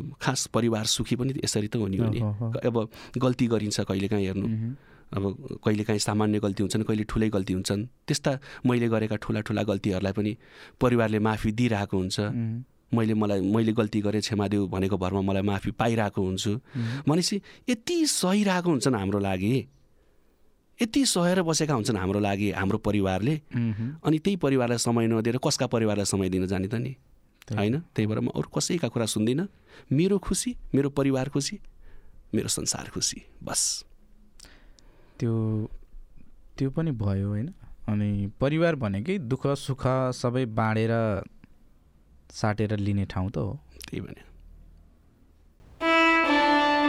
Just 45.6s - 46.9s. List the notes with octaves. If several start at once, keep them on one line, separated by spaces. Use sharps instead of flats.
E4
D4